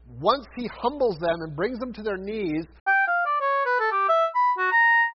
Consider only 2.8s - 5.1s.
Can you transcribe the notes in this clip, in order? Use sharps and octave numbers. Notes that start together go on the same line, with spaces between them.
G5
F5
D5
C#5
B4
A4
G4
E5
B5
F#4
A#5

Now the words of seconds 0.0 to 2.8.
once He humbles them and brings them to their knees